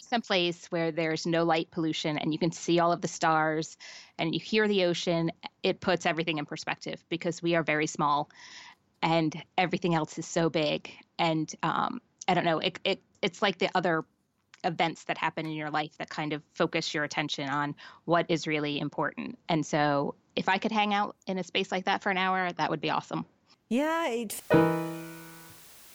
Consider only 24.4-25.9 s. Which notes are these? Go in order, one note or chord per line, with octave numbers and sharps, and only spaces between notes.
E3 A#4 B4 D#5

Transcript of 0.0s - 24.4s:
someplace where there's no light pollution and you can see all of the stars and you hear the ocean, it puts everything in perspective because we are very small and everything else is so big. And um, I don't know, it, it it's like the other events that happen in your life that kind of focus your attention on what is really important. And so if I could hang out in a space like that for an hour, that would be awesome. Yeah, it's.